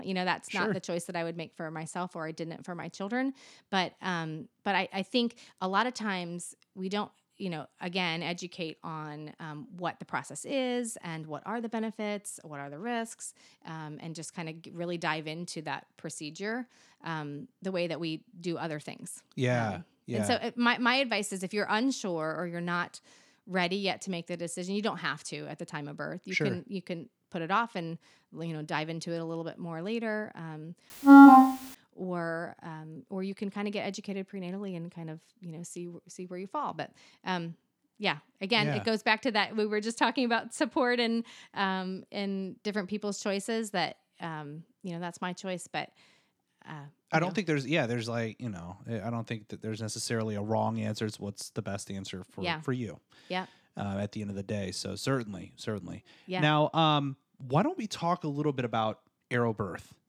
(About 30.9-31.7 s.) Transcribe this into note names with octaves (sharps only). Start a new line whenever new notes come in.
C#4
C4